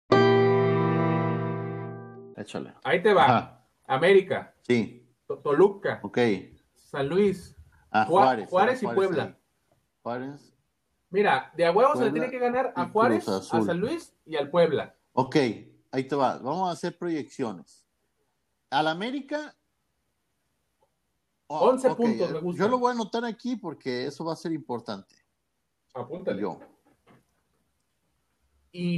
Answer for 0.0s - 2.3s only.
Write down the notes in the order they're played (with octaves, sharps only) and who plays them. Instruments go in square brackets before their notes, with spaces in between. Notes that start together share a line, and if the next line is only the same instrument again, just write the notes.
[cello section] A#2 E3 [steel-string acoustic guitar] G4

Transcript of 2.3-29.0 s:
échale. Ahí te va. América. Sí. Toluca. Ok. San Luis. Ah, Juárez. Juárez, y Puebla. Juárez. Mira, de a huevos se le tiene que ganar a Juárez, a San Luis y al Puebla. Ok, ahí te va. Vamos a hacer proyecciones. Al América. 11 puntos, me gusta. Yo lo voy a anotar aquí porque eso va a ser importante. Apúntale. Yo. Y,